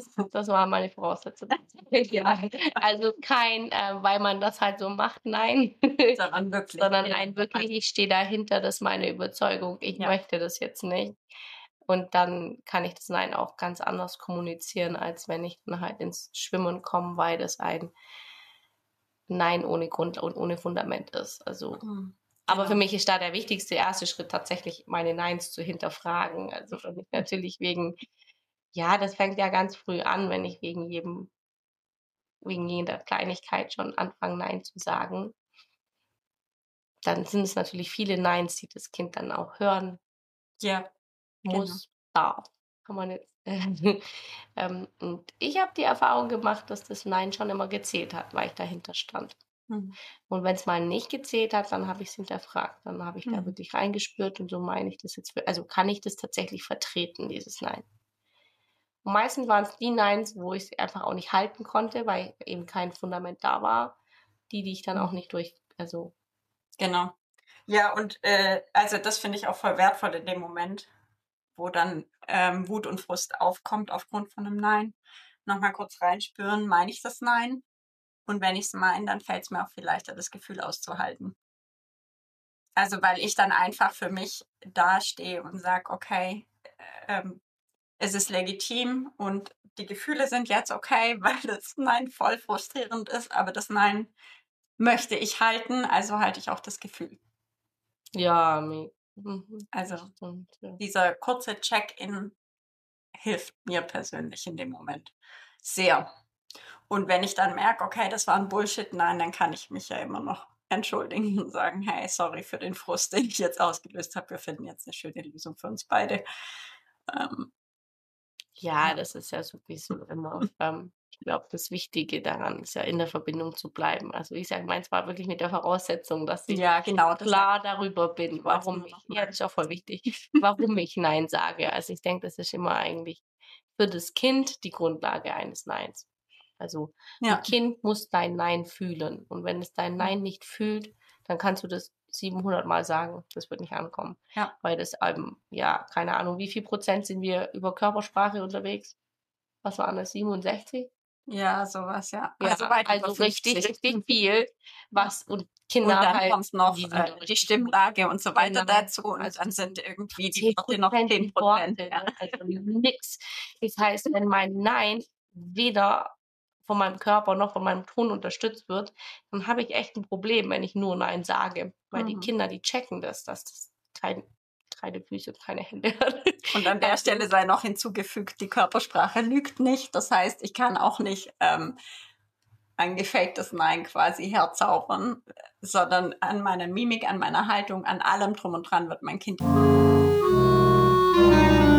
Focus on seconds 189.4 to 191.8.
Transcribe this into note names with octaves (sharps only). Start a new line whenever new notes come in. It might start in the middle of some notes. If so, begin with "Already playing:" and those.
Already playing: F#2 D3 F3 A#3
G#4
C2 C3 F3 G#3 F#4
C#2 B2 G3 F4
D#4
D#4
D4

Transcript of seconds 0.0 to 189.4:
Das war meine Voraussetzung. ja. Also kein, äh, weil man das halt so macht, nein. Sondern wirklich. Sondern ein wirklich, ich stehe dahinter, das ist meine Überzeugung. Ich ja. möchte das jetzt nicht. Und dann kann ich das Nein auch ganz anders kommunizieren, als wenn ich dann halt ins Schwimmen komme, weil das ein Nein ohne Grund und ohne Fundament ist. Also. Mhm. Aber für mich ist da der wichtigste erste Schritt tatsächlich, meine Neins zu hinterfragen. Also natürlich wegen ja, das fängt ja ganz früh an, wenn ich wegen jedem, wegen jeder Kleinigkeit schon anfange, Nein zu sagen. Dann sind es natürlich viele Neins, die das Kind dann auch hören. Ja. Muss, genau. darf. Kann man jetzt. ähm, und ich habe die Erfahrung gemacht, dass das Nein schon immer gezählt hat, weil ich dahinter stand. Mhm. Und wenn es mal nicht gezählt hat, dann habe ich es hinterfragt. Dann habe ich mhm. da wirklich reingespürt und so meine ich das jetzt. Für, also kann ich das tatsächlich vertreten, dieses Nein. Und meistens waren es die Nines, wo ich es einfach auch nicht halten konnte, weil eben kein Fundament da war. Die, die ich dann auch nicht durch, also. Genau. Ja, und äh, also das finde ich auch voll wertvoll in dem Moment, wo dann ähm, Wut und Frust aufkommt aufgrund von einem Nein. Nochmal kurz reinspüren, meine ich das Nein? Und wenn ich es meine, dann fällt es mir auch viel leichter, das Gefühl auszuhalten. Also weil ich dann einfach für mich dastehe und sag, okay, ähm, es ist legitim und die Gefühle sind jetzt okay, weil das Nein voll frustrierend ist, aber das Nein möchte ich halten, also halte ich auch das Gefühl. Ja, mhm, also dieser kurze Check-in hilft mir persönlich in dem Moment sehr. Und wenn ich dann merke, okay, das war ein Bullshit, nein, dann kann ich mich ja immer noch entschuldigen und sagen, hey, sorry für den Frust, den ich jetzt ausgelöst habe. Wir finden jetzt eine schöne Lösung für uns beide. Ähm, ja, das ist ja sowieso immer. Ähm, ich glaube, das Wichtige daran ist ja in der Verbindung zu bleiben. Also ich sage meins war wirklich mit der Voraussetzung, dass ich ja, genau, klar darüber bin, warum ich, ja, das ist auch voll wichtig, warum ich Nein sage. Also ich denke, das ist immer eigentlich für das Kind die Grundlage eines Neins. Also ja. ein Kind muss dein Nein fühlen. Und wenn es dein Nein nicht fühlt, dann kannst du das 700 Mal sagen. Das wird nicht ankommen. Ja. Weil das, ähm, ja, keine Ahnung, wie viel Prozent sind wir über Körpersprache unterwegs? Was waren das? 67? Ja, sowas, ja. ja also, also richtig, richtig viel. Was, und Kinder und dann halt, kommt noch die, äh, die Stimmlage und so weiter genau. dazu und also dann sind irgendwie die noch 10 Prozent. Ja. Also nix. Das heißt, wenn mein Nein weder von meinem Körper noch von meinem Ton unterstützt wird, dann habe ich echt ein Problem, wenn ich nur Nein sage. Weil mhm. die Kinder, die checken das, dass das kein, keine Füße und keine Hände hat. Und an der Stelle sei noch hinzugefügt, die Körpersprache lügt nicht. Das heißt, ich kann auch nicht ähm, ein gefaktes Nein quasi herzaubern, sondern an meiner Mimik, an meiner Haltung, an allem drum und dran wird mein Kind